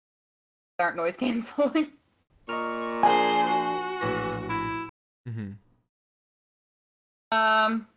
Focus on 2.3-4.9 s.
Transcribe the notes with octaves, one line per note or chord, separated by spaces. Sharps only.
A#2 D#5 A#5 C#6 F6
F3 D4 G#4 A#4 C5 G#5
F#4
A#1 A2 E3 A#6
E4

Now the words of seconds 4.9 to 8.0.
Mm-hmm. Um.